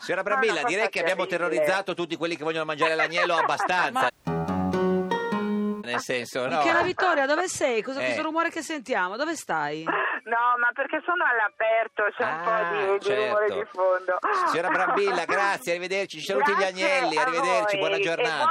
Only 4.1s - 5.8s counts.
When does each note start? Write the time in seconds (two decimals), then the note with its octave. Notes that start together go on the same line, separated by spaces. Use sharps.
4.27 E2
4.48 F#2
4.73 F#3
5.11 A#4
5.32 G#3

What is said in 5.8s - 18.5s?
nel senso, no? Michela Vittoria, dove sei? Cosa, Eh. questo rumore che sentiamo? Dove stai? No, ma perché sono all'aperto, c'è un po' di, di certo. rumore di fondo. Signora Brambilla, grazie, arrivederci. Ci saluti gli Grazie agnelli, a arrivederci, voi. buona E giornata.